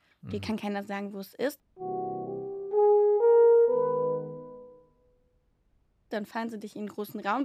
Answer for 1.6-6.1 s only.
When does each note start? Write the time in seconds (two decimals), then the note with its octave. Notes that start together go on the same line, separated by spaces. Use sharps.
1.79 C3 E3 G3 A#3 F#4
2.26 G4
2.73 G#4
3.20 A#4
3.68 D#3 G#3 B3 B4